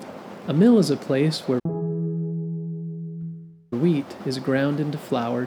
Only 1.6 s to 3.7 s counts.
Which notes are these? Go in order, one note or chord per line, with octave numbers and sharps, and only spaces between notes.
E3 G#4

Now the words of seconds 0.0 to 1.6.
A mill is a place where